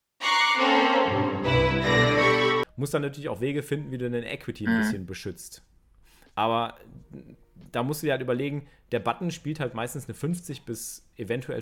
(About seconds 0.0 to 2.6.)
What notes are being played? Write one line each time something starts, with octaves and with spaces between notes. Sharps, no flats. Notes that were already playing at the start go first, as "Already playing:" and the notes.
A#5 C#6 D6 F#6 C7
A#3 C4 C#4 A4 C5
G2
C2 E4 B4
B2 D3 G4 D5 A#6
G4 A4 B5 C#6